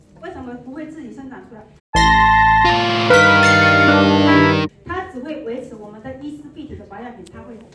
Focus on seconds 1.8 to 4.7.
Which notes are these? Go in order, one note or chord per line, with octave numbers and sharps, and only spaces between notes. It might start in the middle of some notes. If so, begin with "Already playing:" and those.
A1 A5 C6 A#6
A2 F4
G2 D#4 A#4 B4 F5 B6
A6 C7 C#7
D4
E4